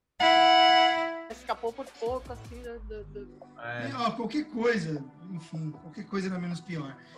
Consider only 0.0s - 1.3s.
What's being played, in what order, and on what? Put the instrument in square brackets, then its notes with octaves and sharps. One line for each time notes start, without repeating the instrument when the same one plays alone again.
[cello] E4 [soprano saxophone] F#5